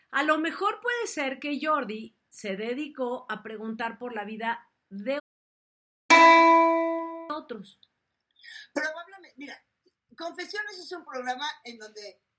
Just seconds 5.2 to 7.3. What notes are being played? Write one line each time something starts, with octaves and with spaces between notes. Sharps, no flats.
E4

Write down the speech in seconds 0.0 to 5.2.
A lo mejor puede ser que Jordi se dedicó a preguntar por la vida de